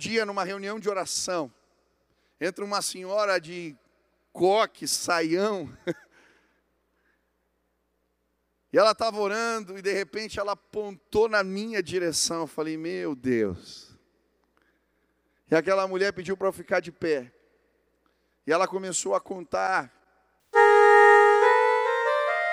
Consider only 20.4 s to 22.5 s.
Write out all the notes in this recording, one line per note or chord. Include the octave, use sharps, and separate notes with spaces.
G#4 A#4
A4 B4
A#4 C5
C5 D5
D#5 F5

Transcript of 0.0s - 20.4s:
dia, numa reunião de oração, entra uma senhora de coque, saião, e ela estava orando, e de repente ela apontou na minha direção. Eu falei, meu Deus. E aquela mulher pediu para eu ficar de pé. E ela começou a contar